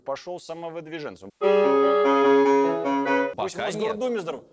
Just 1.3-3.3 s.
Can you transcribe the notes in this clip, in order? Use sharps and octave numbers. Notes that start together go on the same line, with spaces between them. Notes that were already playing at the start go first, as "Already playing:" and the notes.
G3 G#4
C#3
G3
C#3
C#3
C#3
E3
C#3
C#3 B4